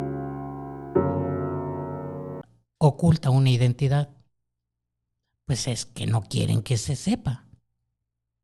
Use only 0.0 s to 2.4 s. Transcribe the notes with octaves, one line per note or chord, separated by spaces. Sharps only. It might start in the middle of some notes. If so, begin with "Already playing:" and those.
Already playing: C#2 C#3 F#3
G1 F#2 C#3